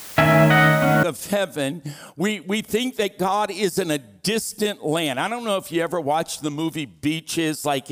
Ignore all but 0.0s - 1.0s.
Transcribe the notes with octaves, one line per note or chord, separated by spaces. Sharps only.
D#3 A3 C#4 E5 G#5
D#5 F#5
D#3 A3 C#4